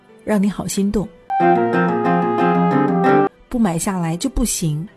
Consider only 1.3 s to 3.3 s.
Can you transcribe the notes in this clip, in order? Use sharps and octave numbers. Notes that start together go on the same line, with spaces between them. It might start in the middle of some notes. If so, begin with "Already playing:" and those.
Already playing: G5
F3 C4 F4
A#2 A#4
F3 C4 F4
A#2 G#4
F3 C4 F4
A#2
F3 C4 F4
F2
D3 G3 C4
F2 G4
D3 G3 C4